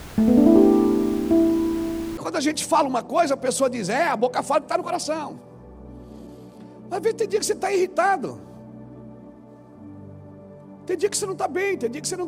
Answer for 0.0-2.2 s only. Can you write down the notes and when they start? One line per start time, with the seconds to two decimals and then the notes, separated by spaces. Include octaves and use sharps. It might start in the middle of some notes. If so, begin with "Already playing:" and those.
0.18 A3
0.28 B3
0.37 D4
0.46 E4
0.56 G4
1.31 E4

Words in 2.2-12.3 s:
quando a gente fala uma coisa, a pessoa diz: É, a boca fala que está no coração. Mas tem dia que você está irritado. Tem dia que você não está bem, tem dia que você não